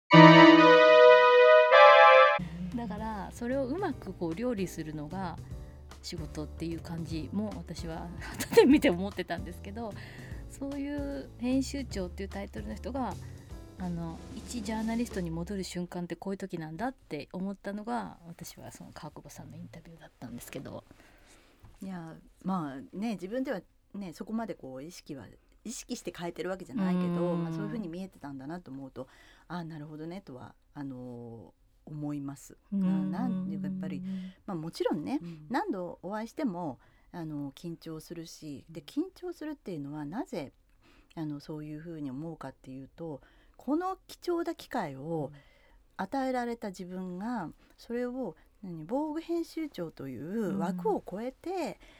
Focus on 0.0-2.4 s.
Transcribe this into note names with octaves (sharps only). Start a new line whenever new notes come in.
E3 D#4 D5 A#5 B5 C#7
B4 D#5
C5 D5 E5 G#5 D6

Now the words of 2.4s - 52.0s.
だからそれをうまくこう料理するのが仕事っていう感じも私は後で見て思ってたんですけどそういう編集長っていうタイトルの人があの一ジャーナリストに戻る瞬間ってこういう時なんだって思ったのが私はその川久保さんのインタビューだったんですけど。いやまあね自分ではねそこまでこう意識は意識して変えてるわけじゃないけど、うん。まあ、そういうふうに見えてたんだなと思うとああなるほどねとはあのー思います。ななんていうかやっぱり、まあ、もちろんねうん。何度お会いしてもあの緊張するしで緊張するっていうのはなぜあのそういうふうに思うかっていうとこの貴重な機会を与えられた自分がそれを何防具編集長という枠を超えて、